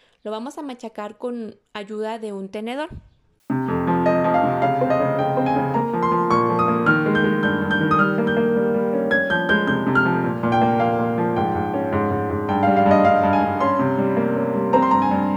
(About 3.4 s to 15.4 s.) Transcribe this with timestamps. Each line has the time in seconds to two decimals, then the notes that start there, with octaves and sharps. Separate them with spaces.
3.50 C3
3.68 F2
3.87 F3
4.06 F3 D#5
4.24 F3
4.34 F5
4.43 C3
4.62 C#3 F5
4.81 C4
4.90 D#5
5.00 C#3
5.18 C#3 G5
5.37 C4
5.46 G#5
5.56 C#3
5.74 A#3 A#5
5.93 F3
6.03 C6
6.12 F3
6.31 A#2 C#6
6.49 F3
6.59 D#6
6.68 A#3
6.86 D#3 F6
7.06 G#3
7.15 G6
7.24 G#3
7.43 G2 G6
7.61 G2
7.71 G6
7.81 D#3
7.91 D#6
7.99 G3 F6
8.18 A#3
8.27 G6
8.37 A#3
8.56 G3
8.74 G3
8.93 C#4
9.11 C#4 G#6
9.30 F3 G6
9.49 G#3 G6
9.67 C3 G6
9.87 C3
9.95 F6
10.05 F3
10.24 A#2
10.43 A#2
10.52 G5
10.62 A#3
10.80 A#2 F5
10.99 A#2
11.18 F3
11.36 G#2 G5
11.55 G#2
11.74 C#4
11.92 G#2
12.11 G#2
12.30 G#2
12.49 G2 G5
12.63 G3 F5
12.77 F5
12.86 G2
12.91 D#5
13.04 G2 F5
13.23 G2
13.33 G#5
13.43 G2
13.60 C#4 C6
13.79 C3
13.98 G3
14.17 A#3
14.36 C#4
14.55 G3
14.73 C4 A#5
14.82 C6
14.91 G2 A#5
15.02 G#5
15.11 G2